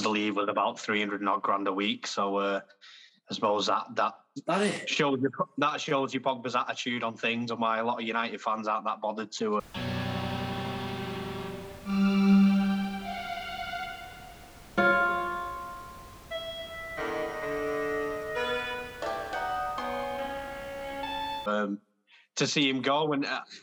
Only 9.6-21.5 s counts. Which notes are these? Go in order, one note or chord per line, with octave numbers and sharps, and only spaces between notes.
F#2 B2 F#3 G3
G3 D6 E6 F6
G5
F5 F#5
F4 C#5
E5
E2 D3 D#3 D#5
D3
B3 A#4 B4
A3 G4 D5
F#5 A#5 D#6 G6
B3 C#5 G#5 C6
C#4
A5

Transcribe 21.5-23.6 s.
um, to see him go. And uh,